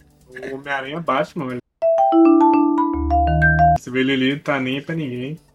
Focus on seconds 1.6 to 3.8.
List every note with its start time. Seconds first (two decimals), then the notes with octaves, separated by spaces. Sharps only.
1.82 E5
1.98 G5
2.12 E4
2.25 D4
2.41 A5
2.54 D4
2.78 B5
2.94 D2
3.11 F5
3.27 D#3
3.42 G6
3.59 F5